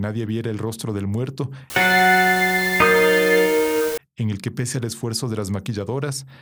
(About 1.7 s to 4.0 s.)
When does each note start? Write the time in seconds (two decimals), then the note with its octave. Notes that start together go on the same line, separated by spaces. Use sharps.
1.76 F#3 F#5 A6 C7
2.80 D#4 A#4 D#6 G6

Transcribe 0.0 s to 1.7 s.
nadie viera el rostro del muerto,